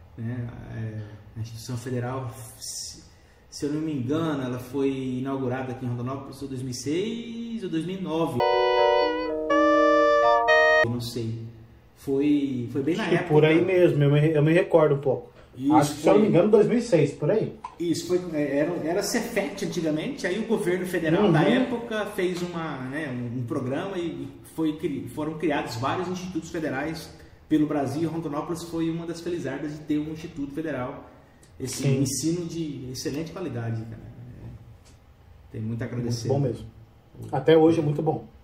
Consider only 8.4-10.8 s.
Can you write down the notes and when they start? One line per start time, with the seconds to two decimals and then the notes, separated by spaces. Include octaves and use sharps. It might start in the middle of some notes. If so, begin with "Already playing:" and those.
Already playing: F#4 A#4 B4 D5 F#5 A#5
8.53 F#4
8.76 A#4 D5 F#5 A#5
9.01 D#4
9.25 A#4 D#5
9.50 D#4 D5
9.74 A#4 D#5
9.99 A#4
10.23 F5 A#5 D6
10.48 A#4 D#5